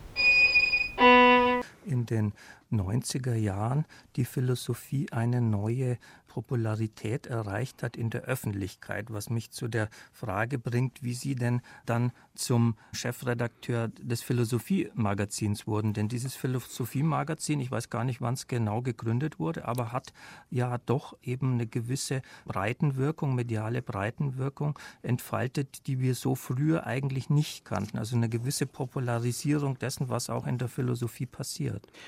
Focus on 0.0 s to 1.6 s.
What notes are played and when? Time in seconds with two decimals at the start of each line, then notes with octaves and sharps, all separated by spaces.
0.17 D#7
0.99 B3